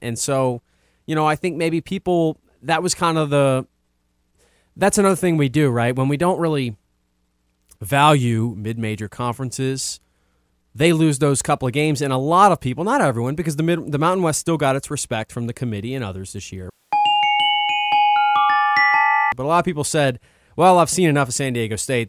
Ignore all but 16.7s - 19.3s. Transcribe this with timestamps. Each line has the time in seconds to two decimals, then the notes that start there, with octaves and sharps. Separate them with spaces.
16.93 G#5
17.05 F7
17.23 C#7
17.40 F#7
17.69 D#7
17.92 G#5
18.16 F6
18.36 D6
18.50 A6
18.77 B6
18.94 A5